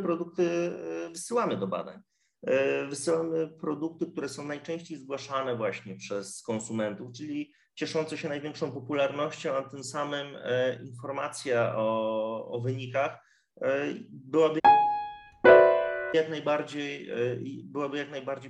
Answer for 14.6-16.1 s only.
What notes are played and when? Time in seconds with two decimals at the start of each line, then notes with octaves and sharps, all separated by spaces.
14.65 G#5
15.44 F#4 B4 C5 D5 E5